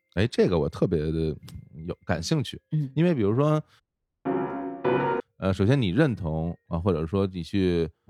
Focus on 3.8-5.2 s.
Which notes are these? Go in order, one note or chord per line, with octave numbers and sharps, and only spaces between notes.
C#2 C#3 F#3
C#2 B2 F#3 B4
A#4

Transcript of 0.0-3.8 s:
哎，这个我特别的有感兴趣，嗯因为比如说，